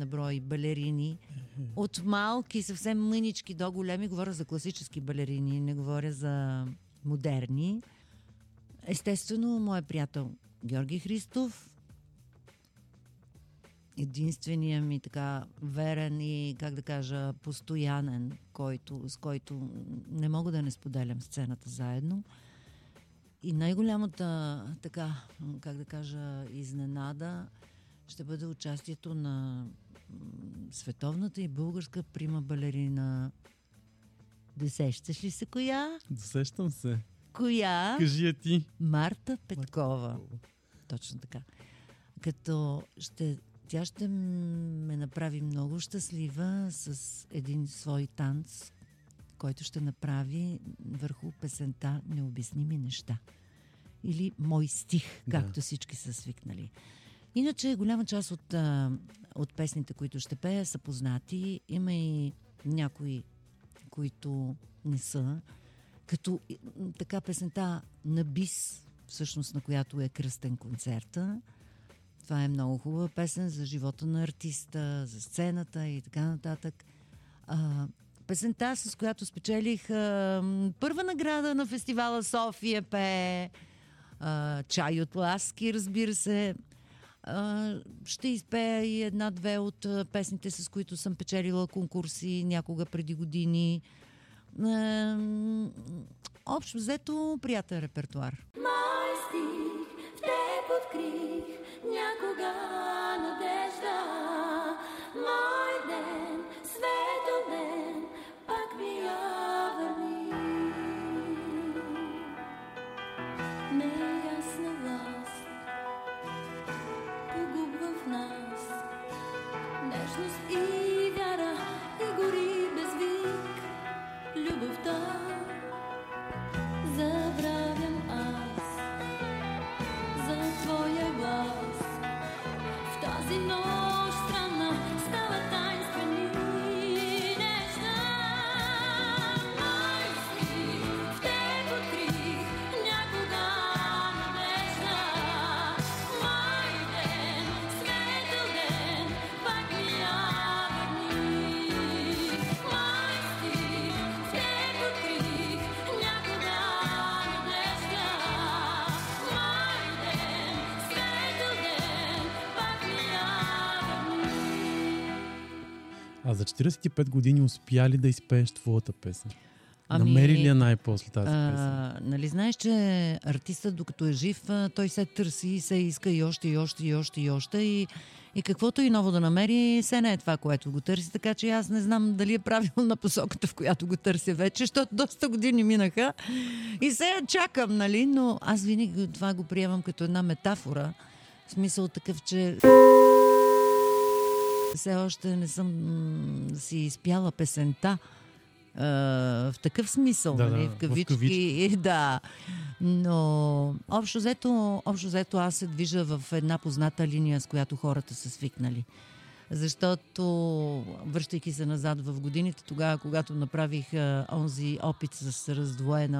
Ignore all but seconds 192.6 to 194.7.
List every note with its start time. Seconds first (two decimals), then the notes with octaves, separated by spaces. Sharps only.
192.64 C4 G#4 B5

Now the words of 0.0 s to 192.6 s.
брой балерини. От малки, съвсем мънички до големи. Говоря за класически балерини, не говоря за модерни. Естествено, моят приятел Георги Христов, единствения ми така верен и, как да кажа, постоянен, който, с който не мога да не споделям сцената заедно. И най-голямата, така, как да кажа, изненада ще бъде участието на световната и българска прима балерина. Досещаш ли се коя? Досещам се. Коя? Кажи я ти. Марта Петкова. Точно така. Като ще, тя ще ме направи много щастлива с един свой танц, който ще направи върху песента Необясними неща. Или Мой стих, както да. всички са свикнали. Иначе голяма част от, от песните, които ще пея, са познати. Има и някои, които не са. Като така песента на Бис, всъщност на която е кръстен концерта. Това е много хубава песен за живота на артиста, за сцената и така нататък. А, песента, с която спечелих а, първа награда на фестивала София пе а, Чай от ласки, разбира се. А, ще изпея и една-две от песните, с които съм печелила конкурси някога преди години. А, общо взето, приятен репертуар. Мой стих в теб открих някога надежда. Мой 45 години успя ли да изпееш твоята песен? Ами, Намери ли я най-после тази песен? А, нали знаеш, че артистът докато е жив, той се търси и се иска и още, и още, и още, и още. И, и каквото и ново да намери, се не е това, което го търси. Така че аз не знам дали е правилна посоката, в която го търся вече, защото доста години минаха. И сега чакам, нали? Но аз винаги това го приемам като една метафора. В смисъл такъв, че